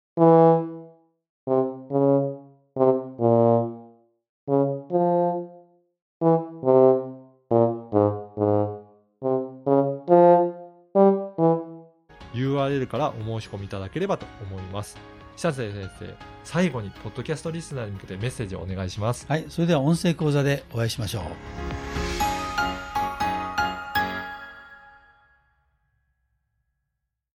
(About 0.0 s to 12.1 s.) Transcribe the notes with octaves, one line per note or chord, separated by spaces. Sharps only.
E3
C3
C#3
C3
A#2
C#3
F3
E3
C3
A#2
G#2
G#2
C3
C#3
F3
G3
E3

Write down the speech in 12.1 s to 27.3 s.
URL からお申し込みいただければと思います。久瀬先生、最後にポッドキャストリスナーに向けてメッセージをお願いします。はい。それでは音声講座でお会いしましょう。